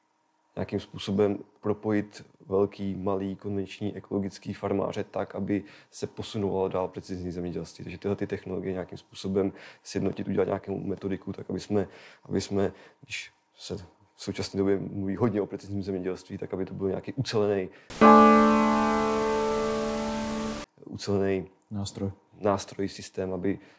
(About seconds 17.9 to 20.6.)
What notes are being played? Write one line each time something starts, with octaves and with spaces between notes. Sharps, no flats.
A3 D4 C5 G#5